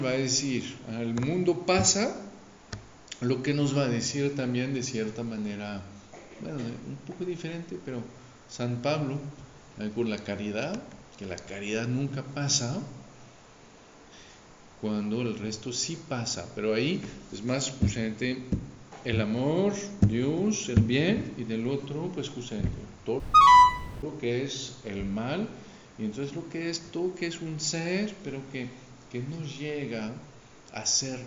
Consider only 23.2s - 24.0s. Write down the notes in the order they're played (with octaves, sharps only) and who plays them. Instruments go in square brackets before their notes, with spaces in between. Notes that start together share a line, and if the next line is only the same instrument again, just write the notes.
[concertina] D#6
C#6
B5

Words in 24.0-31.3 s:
lo que es el mal, y entonces lo que es todo que es un ser, pero que que no llega a ser